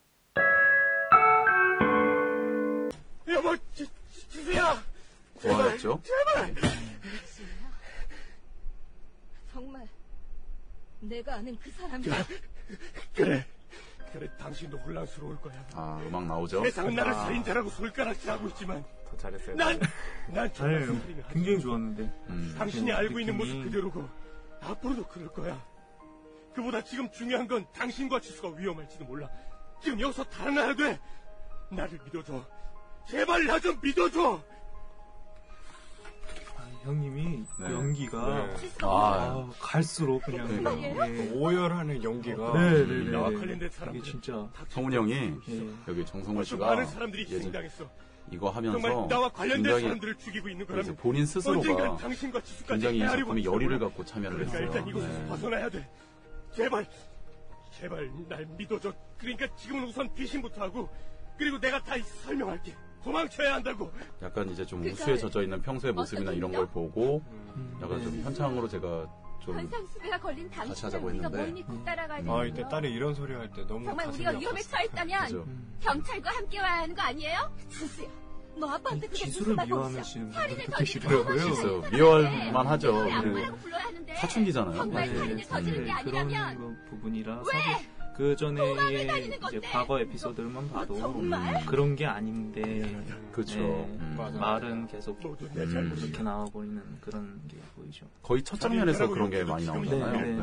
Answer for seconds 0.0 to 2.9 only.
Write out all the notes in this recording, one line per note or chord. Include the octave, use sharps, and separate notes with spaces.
C#5 E5
A4 F#5 E6
F#4 G6
A3 D4 B4 C6 C#6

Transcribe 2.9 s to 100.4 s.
여보, 지, 지, 지수야! 좋아했죠? 정말 내가 아는 그 사람이야. 그래. 그래, 당신도 혼란스러울 거야. 아 음악 나오죠? 세상은 나를 살인자라고 손가락질하고 있지만, 더 잘했어요. 난, 난 정말 하지 굉장히. 좋았는데. 음. 당신이 알고 있는 모습 그대로고, 앞으로도 그럴 거야. 그보다 지금 중요한 건 당신과 지수가 위험할지도 몰라. 지금 여기서 달아나야 돼! 나를 믿어줘. 제발 나 좀 믿어줘! 형님이 네. 연기가 네. 아, 아, 갈수록 그냥 그러니까요. 예. 오열하는 연기가 네, 네, 네. 나와 네. 관련된 이게 사람들 진짜 성훈이 형이 예. 여기 정성걸 좀 씨가 많은 사람들이 희생당했어. 이거 하면서 나와 관련된 굉장히 사람들을 죽이고 있는 그래서 거라면 본인 스스로가 굉장히 이 작품에 열의를. 갖고 참여를 그러니까 했어요. 일단 이곳에서 네. 벗어나야 돼. 제발, 제발 날 믿어줘. 그러니까 지금은 우선 귀신부터 하고 그리고 내가 다 설명할게. 도망쳐야 한다고. 약간 이제 좀 그걸 우수에 젖어 있는 평소의 모습이나 이런 걸 보고 음, 약간 좀 네. 현창으로 제가 좀 현상수배가 걸린 같이 당신을 하자고 우리가 했는데. 따라가야 되는 아 거예요? 이때 딸이 이런 소리 할 때 너무 정말 가슴이 우리가 위험에. 처했다면 그죠. 경찰과 함께 와야 하는 거 아니에요? 지수야, 너 아빠한테 그게 지수를 무슨 미워하시는 말이야? 살인을 분들도 저지른 계시더라고요. 사람이 글쎄요. 있는데 미워할 만 하죠. 왜 네. 악마라고 불러야 하는데 사춘기잖아요. 정말 네. 살인을 저지른 게 네, 아니라면 그런 거 부분이라 왜? 사실 그 전에 이제? 과거 에피소드만 봐도 정말? 그런 게 아닌데 그렇죠. 네, 음. 말은 계속 음. 그렇게 나와버리는 그런 게 보이죠. 거의 첫 장면에서 그런 게 많이 나오잖아요. 네, 네.